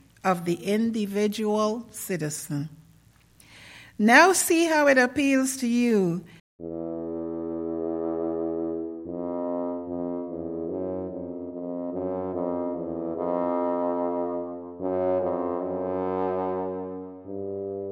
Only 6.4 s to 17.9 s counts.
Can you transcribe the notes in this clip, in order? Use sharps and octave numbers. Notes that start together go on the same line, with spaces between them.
E2
F2
F2
E2
F#2
F2
F2
F#2
F2
E2
F2
F#2
F2
F#2
G2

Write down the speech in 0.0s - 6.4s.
of the individual citizen. Now, see how it appeals to you